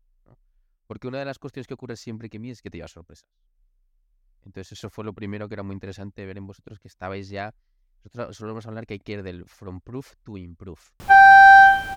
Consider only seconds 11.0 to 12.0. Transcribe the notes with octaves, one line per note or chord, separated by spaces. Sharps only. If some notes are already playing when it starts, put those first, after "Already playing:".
G5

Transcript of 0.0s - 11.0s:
¿no? Porque una de las cuestiones que ocurre siempre que mí es que te llevas sorpresas. Entonces eso fue lo primero que era muy interesante ver en vosotros, que estabais ya... Nosotros solemos hablar que hay que ir del from proof to improve,